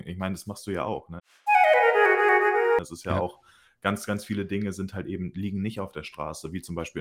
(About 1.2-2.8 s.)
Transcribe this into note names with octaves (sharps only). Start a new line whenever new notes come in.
G#5
F#5
D#5
B4
A#4
G#4
F#4
G#4
F#4
G#4
A#4